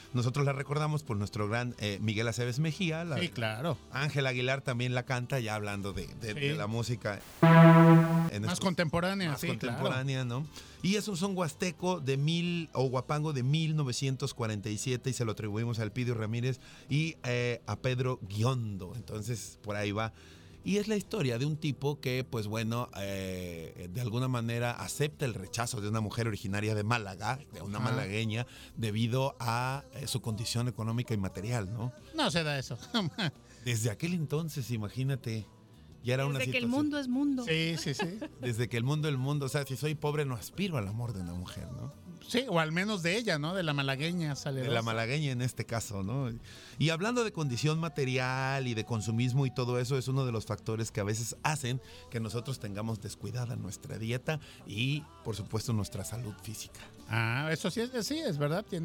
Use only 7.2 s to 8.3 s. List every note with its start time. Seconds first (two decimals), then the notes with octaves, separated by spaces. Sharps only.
7.43 E3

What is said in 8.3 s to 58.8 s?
En Más estos- contemporánea, más sí, contemporánea, ¿no? Y es un son huasteco de mil, o guapango de 1947 y se lo atribuimos a Elpidio Ramírez y eh, a Pedro Guiondo. Entonces, por ahí va. Y es la historia de un tipo que, pues bueno, eh, de alguna manera acepta el rechazo de una mujer originaria de Málaga, de una malagueña, debido a eh, su condición económica y material, ¿no? No se da eso. Desde aquel entonces, imagínate, ya era una Desde que el mundo es mundo. sí, sí, sí. Desde que el mundo el mundo, o sea, si soy pobre no aspiro al amor de una mujer, ¿no? Sí, o al menos de ella, ¿no? De la malagueña sale. De la malagueña en este caso, ¿no? Y hablando de condición material y de consumismo y todo eso, es uno de los factores que a veces hacen que nosotros tengamos descuidada nuestra dieta y, por supuesto, nuestra salud física. Ah, eso sí es, sí, es verdad,